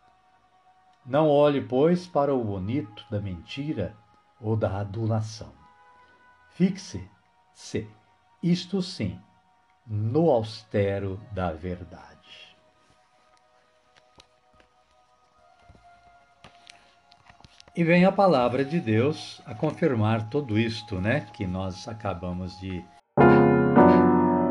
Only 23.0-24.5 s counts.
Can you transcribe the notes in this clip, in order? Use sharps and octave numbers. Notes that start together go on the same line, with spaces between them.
F2 C#3 G#3 B3 F4
F#2 F3 B3 D4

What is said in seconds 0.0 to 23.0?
Não olhe, pois, para o bonito da mentira ou da adulação. Fixe-se, isto sim, no austero da verdade. E vem a palavra de Deus a confirmar tudo isto, né, que nós acabamos de